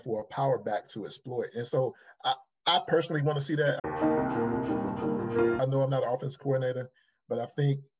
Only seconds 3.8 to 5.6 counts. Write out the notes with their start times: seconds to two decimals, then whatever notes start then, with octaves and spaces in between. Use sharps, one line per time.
3.84 D#2
4.01 D#3 A#3 D#4
4.17 C2
4.34 A#2 A#3
4.51 F1
4.68 D#2 D#3 G3 A#3
4.84 G2
5.01 D#3 G3 A#3
5.19 A#2
5.35 A#3 F4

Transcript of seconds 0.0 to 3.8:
for a power back to exploit. And so I, I personally want to see that.